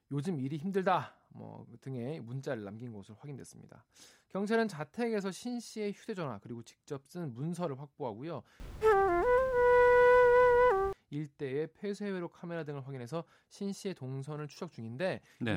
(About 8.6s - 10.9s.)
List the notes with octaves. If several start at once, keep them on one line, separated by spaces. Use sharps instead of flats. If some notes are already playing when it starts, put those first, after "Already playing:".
A4
G4
F4
B4
C5
B4
G4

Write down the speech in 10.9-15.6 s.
일대의 폐쇄회로 카메라 등을 확인해서 신 씨의 동선을 추적 중인데 네.